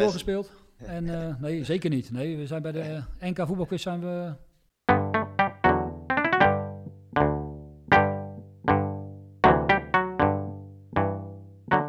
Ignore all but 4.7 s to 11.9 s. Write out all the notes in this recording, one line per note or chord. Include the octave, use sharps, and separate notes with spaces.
G2 D3 B3
A3
G3 G4
E2 D3 F#3 F#4
C4
D4
E4
F#4
G2 D3 G3 G4
D2 D3
G2 D3 G3 G4
G2 D3
D2 C3 E3 F#3 F#4
G3 G4
F#3 F#4
G2 D3
G2 E3
D3 F#3 F#4